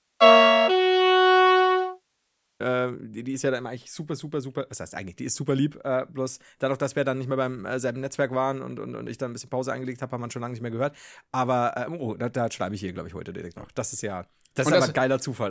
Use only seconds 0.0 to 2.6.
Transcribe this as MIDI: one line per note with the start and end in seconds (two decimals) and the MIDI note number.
0.21 0.65 58
0.21 0.65 73
0.21 0.65 76
0.68 1.90 66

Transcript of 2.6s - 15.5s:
Äh, die, die ist ja dann eigentlich super, super, super. Was heißt eigentlich? Die ist super lieb. Äh, bloß dadurch, dass wir dann nicht mehr beim äh, selben Netzwerk waren und, und, und ich dann ein bisschen Pause eingelegt habe, hat man schon lange nicht mehr gehört. Aber äh, oh, da, da schreibe ich hier, glaube ich, heute direkt noch. Das ist ja, das Und ist das- aber ein geiler Zufall.